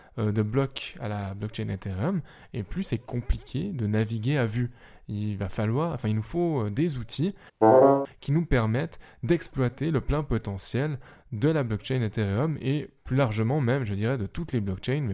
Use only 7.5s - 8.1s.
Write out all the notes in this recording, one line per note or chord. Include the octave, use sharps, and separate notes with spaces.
A2
C3
C#3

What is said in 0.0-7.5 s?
euh, de blocs à la blockchain Ethereum, et plus c'est compliqué de naviguer à vue. Il va falloir, enfin il nous faut euh, des outils